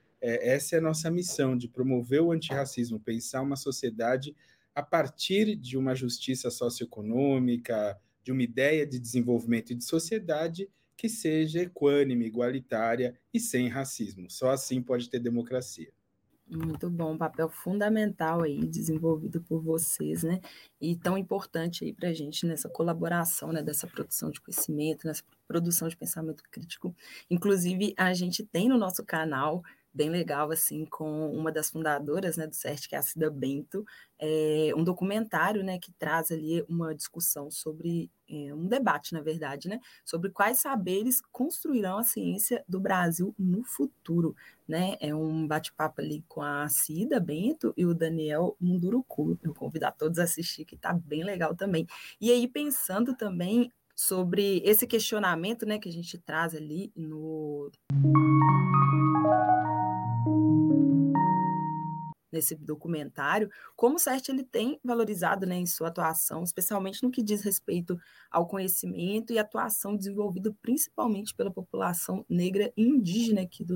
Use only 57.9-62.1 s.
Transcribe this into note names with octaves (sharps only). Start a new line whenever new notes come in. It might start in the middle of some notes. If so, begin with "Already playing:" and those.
Already playing: C#3
D#4
C#6
C#3
A#5
F#3 C#6
C#3 D#6
C#6
D#4
A#2 G#5
D#5
F#5
D#4
F#5
A#2
A#5
F#3
A#2
D#4
D#3
C#4
D#3
F#3 A#5
D#3